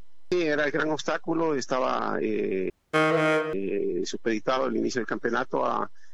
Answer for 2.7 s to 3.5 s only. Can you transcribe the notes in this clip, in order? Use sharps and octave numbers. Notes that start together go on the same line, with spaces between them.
D#3
E3
D#3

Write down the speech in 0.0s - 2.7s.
Era el gran obstáculo, estaba